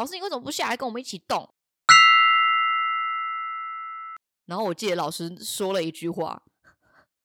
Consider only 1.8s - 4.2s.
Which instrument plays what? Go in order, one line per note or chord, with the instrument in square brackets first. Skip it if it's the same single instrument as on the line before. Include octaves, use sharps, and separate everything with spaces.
[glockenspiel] E6 F#6 B6 C7 F7